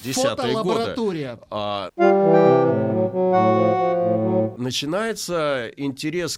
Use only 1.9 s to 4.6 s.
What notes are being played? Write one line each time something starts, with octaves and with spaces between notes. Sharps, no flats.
G3 F4 F5
E3
G4 G5
C3
A2
F#3
F#3
A2 F#4 F#5
F3
F3
A2
F#3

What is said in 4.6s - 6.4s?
начинается интерес